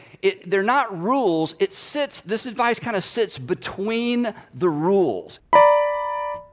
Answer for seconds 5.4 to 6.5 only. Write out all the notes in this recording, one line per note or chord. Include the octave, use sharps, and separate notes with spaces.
D5 A#5 B5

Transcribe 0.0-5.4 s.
It, they're not rules. It sits, this advice kind of sits between the rules.